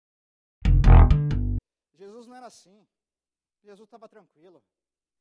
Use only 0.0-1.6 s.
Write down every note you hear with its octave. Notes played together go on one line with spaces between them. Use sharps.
F1 D3
E1
D3
G1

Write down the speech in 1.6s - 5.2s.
Jesus não era assim. Jesus estava tranquilo.